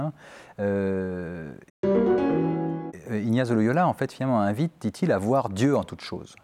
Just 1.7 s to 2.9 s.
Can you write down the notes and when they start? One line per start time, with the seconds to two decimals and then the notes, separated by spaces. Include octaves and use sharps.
1.83 G3
1.95 A#3
2.06 F#4
2.18 C#4
2.29 E3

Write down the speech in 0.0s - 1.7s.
Hein, euh,